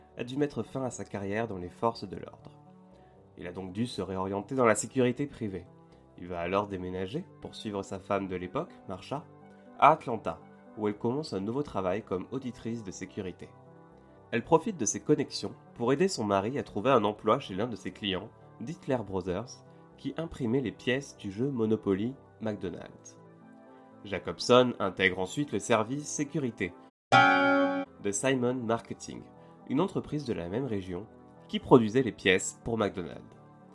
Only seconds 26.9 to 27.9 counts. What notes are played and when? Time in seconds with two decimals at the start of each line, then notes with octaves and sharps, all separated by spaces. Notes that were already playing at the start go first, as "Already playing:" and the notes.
27.12 F#3 C#4 G5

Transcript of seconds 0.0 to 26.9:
a dû mettre fin à sa carrière dans les forces de l'ordre. Il a donc dû se réorienter dans la sécurité privée. Il va alors déménager, pour suivre sa femme de l'époque, Marsha, à Atlanta, où elle commence un nouveau travail comme auditrice de sécurité. Elle profite de ses connexions pour aider son mari à trouver un emploi chez l'un de ses clients, Dietler Brothers, qui imprimait les pièces du jeu Monopoly McDonald's. Jacobson intègre ensuite le service sécurité